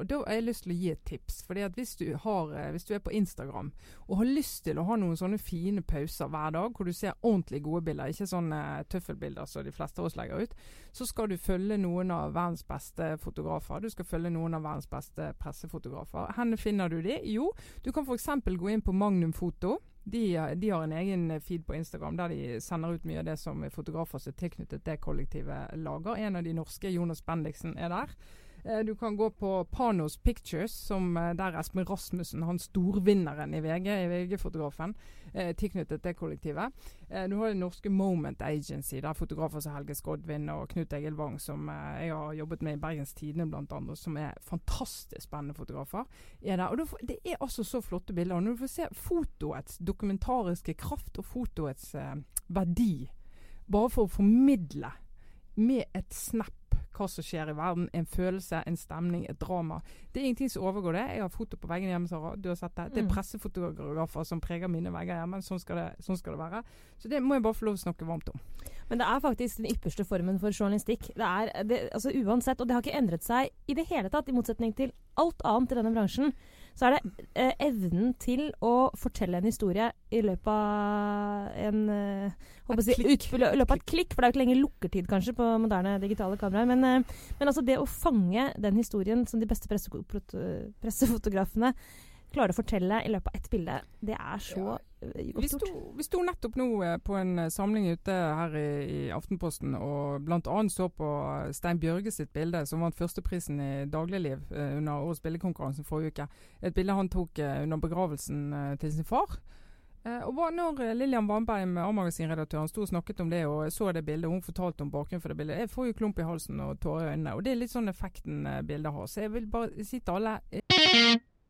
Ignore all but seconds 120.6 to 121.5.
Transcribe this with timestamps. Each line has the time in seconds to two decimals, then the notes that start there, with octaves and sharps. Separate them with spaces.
120.71 F#4
120.78 D#4
120.86 F#4
120.93 A#3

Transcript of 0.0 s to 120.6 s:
Og da har jeg lyst til å gi et tips. fordi at hvis du, eh, hvis du er på Instagram og har lyst til å ha noen sånne fine pauser hver dag, hvor du ser ordentlig gode bilder, ikke sånne tøffelbilder som de fleste av oss legger ut, så skal du følge noen av verdens beste fotografer. Du skal følge noen av verdens beste pressefotografer. Hvor finner du de? Jo, du kan f.eks. gå inn på Magnum Foto. De, de har en egen feed på Instagram der de sender ut mye av det som fotografer som er tilknyttet det kollektivet lager. En av de norske, Jonas Bendiksen, er der. Eh, Du kan gå på Panos Pictures, som eh, der Espen Rasmussen, han storvinneren i VG, i VG-fotografen, eh, tilknyttet det kollektivet. Du har det norske Moment Agency, der fotografer som Helge Skodvin og Knut Egil Wang, som jeg har jobbet med i Bergens Tidende bl.a., som er fantastisk spennende fotografer, er der. Og Det er altså så flotte bilder. Og når du får se fotoets dokumentariske kraft og fotoets verdi, bare for å formidle med et snap hva som skjer i verden. En følelse, en stemning, et drama. Det er ingenting som overgår det. Jeg har foto på veggene hjemme, Sara. Du har sett det. Det er Mm. pressefotografer som preger mine vegger hjemme. Sånn skal, det, sånn skal det være. Så det må jeg bare få lov å snakke varmt om. Men det er faktisk den ypperste formen for journalistikk. Det er, det, altså Uansett, og det har ikke endret seg i det hele tatt, i motsetning til alt annet i denne bransjen, så er det eh, evnen til å fortelle en historie i løpet av en eh, håper si, ut, løpet av et klikk, for det er jo ikke lenger lukkertid kanskje på moderne digitale kameraer. Men, eh, men altså det å fange den historien som de beste pressefotografene klarer å fortelle i løpet av ett bilde, det er så Ja. Eh, Vi sto, vi sto nettopp nå eh, på en eh, samling ute her i, i Aftenposten og bl.a. så på Stein Bjørge sitt bilde, som vant førsteprisen i dagligliv under årets bildekonkurranse forrige uke. Et bilde han tok under begravelsen til sin far. Eh, og var når Lillian Wandberg, A-magasinredaktøren, sto og snakket om det og så det bildet, og hun fortalte om bakgrunnen for det bildet, jeg får jo klump i halsen og tårer i øynene. Og det er litt sånn effekten bildet har. Så jeg vil bare si til alle,